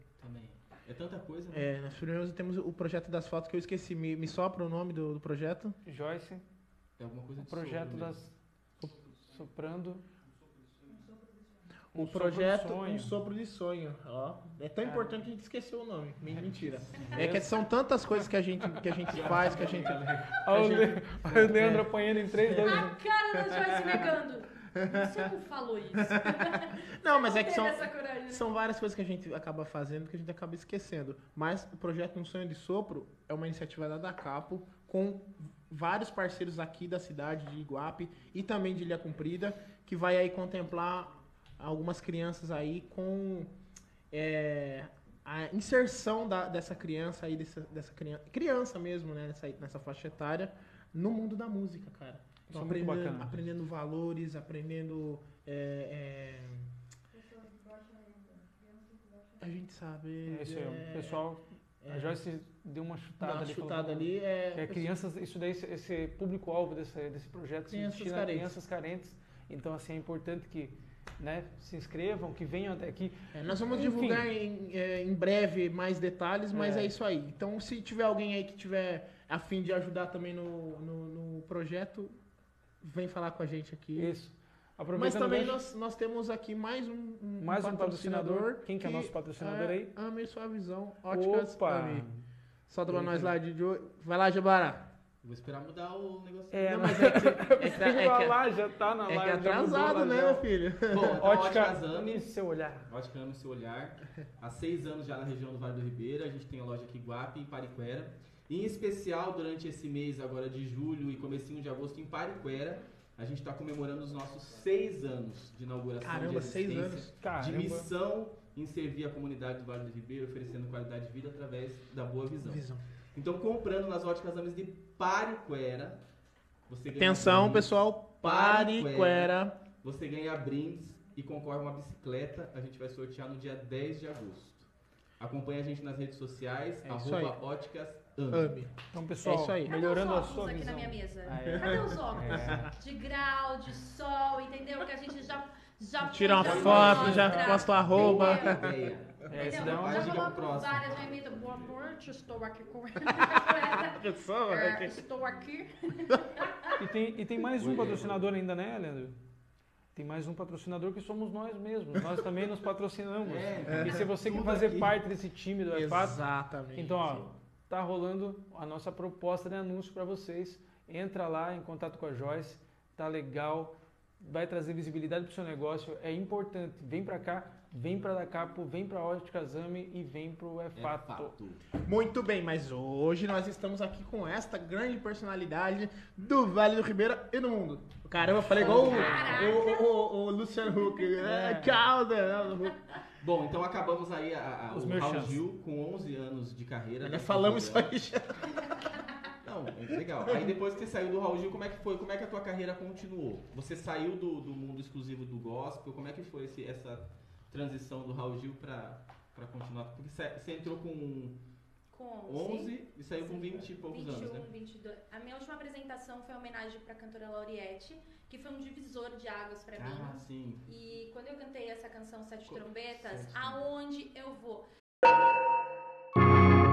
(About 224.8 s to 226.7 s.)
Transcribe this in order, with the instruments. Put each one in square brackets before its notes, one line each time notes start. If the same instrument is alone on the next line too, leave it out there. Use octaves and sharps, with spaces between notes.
[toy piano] C5 A#5
[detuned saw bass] F#2 [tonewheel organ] B2 F4 G#4 [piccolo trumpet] C#6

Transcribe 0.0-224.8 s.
Também. É tanta coisa, né? É, nós primeiro temos o projeto das flautas que eu esqueci. Me, me sopra o nome do, do projeto. Joyce, É alguma coisa o de projeto sopro das soprando O Um sopro projeto de sonho. Um Sopro de Sonho. Ó, é tão Cara. importante que a gente esqueceu o nome. Men- Mentira. É que são tantas coisas que a gente, que a gente faz, que a gente. Olha o, Leandro apanhando em 3, 2, A cara da Joyce negando. Você não falou isso. Não, mas é que são, são várias coisas que a gente acaba fazendo que a gente acaba esquecendo. Mas o projeto Um Sonho de Sopro é uma iniciativa da Dacapo com vários parceiros aqui da cidade de Iguape e também de Ilha Comprida, que vai aí contemplar algumas crianças aí com é, a inserção da- dessa criança aí, dessa, dessa criança, criança mesmo, né, nessa, nessa faixa etária, no mundo da música, cara. Então, é muito aprendendo, aprendendo valores, aprendendo. é, é, a gente sabe. É isso aí, é, o pessoal. é, A Joyce deu uma chutada uma ali. chutada ali. É, é crianças, isso daí, esse- público-alvo desse, desse projeto se Crianças destina carentes. crianças carentes. Então, assim, é importante que né, se inscrevam, que venham até aqui. É, nós vamos Enfim. divulgar em, é, em breve mais detalhes, mas é. É. isso aí. Então, se tiver alguém aí que tiver a fim de ajudar também no, no, no projeto, vem falar com a gente aqui. Isso. Mas também gancho, nós, nós temos aqui mais um, um Mais um patrocinador. Quem que é nosso patrocinador é aí? Ame Sua Visão, Óticas Opa! Ame. Solta pra nós lá, Didi. Vai lá, Jabara. Vou esperar mudar o negócio. É, Não, mas é que, é que, é que, lá, já tá na é que é live, mudou atrasado, lá né, meu filho? Bom, então, Ótica, Óticas Ame. ame seu olhar. Ótica Ame Seu Olhar. Há seis anos já na região do Vale do Ribeira. A gente tem a loja aqui em Guape, em Pariquera. Em especial, durante esse mês agora de julho e comecinho de agosto, em Pariquera, a gente está comemorando os nossos seis anos de inauguração Caramba, de seis anos. Caramba. de missão em servir a comunidade do Vale do Ribeira, oferecendo qualidade de vida através da boa visão. Visão. Então, comprando nas óticas Ames de Pariquera, você ganha Atenção, pessoal. Pariquera. Pariquera. você ganha brindes e concorre a uma bicicleta. A gente vai sortear no dia 10 de agosto. Acompanhe a gente nas redes sociais, É isso arroba óticas ame. Então, pessoal, É isso aí. Cadê melhorando a os sua aqui visão. na minha mesa? Ah, é. Cadê os óculos? É. De grau, de sol, entendeu? Que a gente já. já Tira uma foto, já posta o arroba. É, daí é uma já dica pro próximo. várias, já imita. Boa noite, estou aqui com. Pessoa, É, né? estou aqui. E tem, e tem mais um patrocinador ainda, né, Leandro? Tem mais um patrocinador que somos nós mesmos. Nós também nos patrocinamos. É, E se você quer fazer aqui. parte desse time do EFAT, Exatamente. então, ó, tá rolando a nossa proposta de anúncio para vocês. Entra lá em contato com a Joyce, tá legal, vai trazer visibilidade para o seu negócio, é importante. Vem para cá, vem para da Capo, vem para Ótica Exame e vem para o É EFAT. fato. Muito bem, mas hoje nós estamos aqui com esta grande personalidade do Vale do Ribeira e do mundo. Caramba, eu falei igual o, o, o, o Luciano Huck. É. Calda. né? Bom, então acabamos aí a, a, Os o Raul. Gil com 11 anos de carreira. Nós dentro falamos isso aí já. Não, é legal. Aí depois que você saiu do Raul Gil, como é que foi? Como é que a tua carreira continuou? Você saiu do, do mundo exclusivo do gospel, como é que foi esse- essa transição do Raul Gil pra, pra continuar? Porque você, entrou com Com 11 e saiu com 20 e poucos 21, anos, né? 22. A minha última apresentação foi uma homenagem para a cantora Lauriette, que foi um divisor de águas para mim. Ah, sim. E quando eu cantei essa canção Sete Co- Trombetas, Sete aonde eu vou?